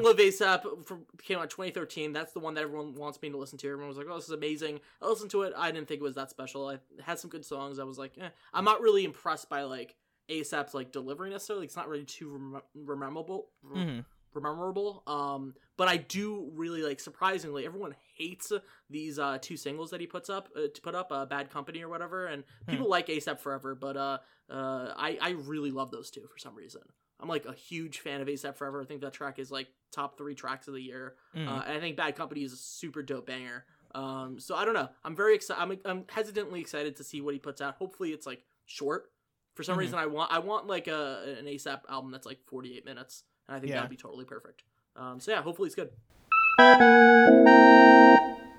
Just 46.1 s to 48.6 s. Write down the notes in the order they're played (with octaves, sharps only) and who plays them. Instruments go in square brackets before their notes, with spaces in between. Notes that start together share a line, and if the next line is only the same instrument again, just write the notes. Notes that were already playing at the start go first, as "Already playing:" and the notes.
[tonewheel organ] E6
[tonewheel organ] B3 E5 G#6 [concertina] G5 B5
[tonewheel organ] A#3 G#5 [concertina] F#5
[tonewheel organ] A#3 C4 E4
[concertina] G5 A#5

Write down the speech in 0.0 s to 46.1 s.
Live ASAP from, came out 2013. That's the one that everyone wants me to listen to. Everyone was like, "Oh, this is amazing." I listened to it. I didn't think it was that special. I it had some good songs. I was like, eh. I'm not really impressed by like ASAP's like delivery necessarily. It's not really too rem- rememberable. hmm Rememberable. Um, but I do really like. Surprisingly, everyone hates these uh two singles that he puts up uh, to put up uh, bad company or whatever and people like asap forever but uh uh i i really love those two for some reason i'm like a huge fan of asap forever i think that track is like top three tracks of the year Mhm. uh, and i think bad company is a super dope banger um so i don't know i'm very excited I'm, I'm hesitantly excited to see what he puts out hopefully it's like short for some Mhm. reason i want i want like a an asap album that's like 48 minutes and i think Yeah. that'd be totally perfect um so yeah hopefully it's good